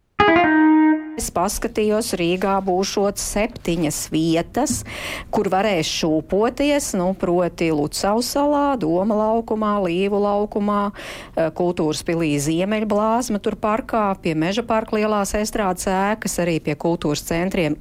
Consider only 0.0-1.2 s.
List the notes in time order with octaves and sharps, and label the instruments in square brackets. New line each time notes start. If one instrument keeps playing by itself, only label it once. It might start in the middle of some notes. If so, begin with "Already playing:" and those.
[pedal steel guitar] G#4
E4
F4
D#4